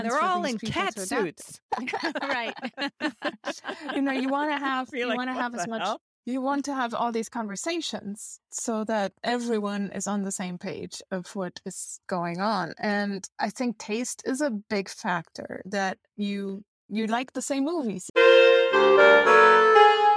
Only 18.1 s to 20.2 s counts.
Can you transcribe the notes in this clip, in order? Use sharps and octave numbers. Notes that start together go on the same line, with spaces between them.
F4 A#4 C5
D2 G4 C5
D2 G2 A#4 D5
F#3 A#3 A4 B4
G#4